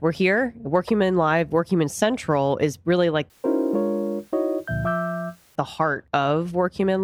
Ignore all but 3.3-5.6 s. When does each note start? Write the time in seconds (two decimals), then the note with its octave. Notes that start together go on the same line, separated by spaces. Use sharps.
3.44 C#4 D#4 E4 F#4 A#4 C5
3.73 G#3 D4 F4 A#4 C#5
4.33 D#4 E4 F#4 C#5 D#5
4.68 C#2 A#2 D3 F3 E5 G6
4.84 F3 E5 D6 E6 G6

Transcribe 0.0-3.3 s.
we're here. Workhuman Live, Workhuman Central is really like